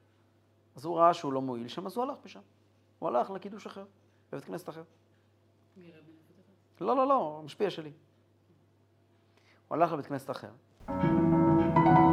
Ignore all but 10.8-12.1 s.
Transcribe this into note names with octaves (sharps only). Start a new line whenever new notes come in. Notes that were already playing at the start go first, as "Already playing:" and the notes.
F#2
E3
E3
F#2
E3
E3
E3 B5
F#5
E3
B5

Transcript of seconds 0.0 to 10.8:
אז הוא ראה שהוא לא מועיל שם, אז הוא הלך משם. הוא הלך לקידוש אחר, בבית כנסת אחר. לא, לא, לא, המשפיע שלי. הוא הלך לבית כנסת אחר,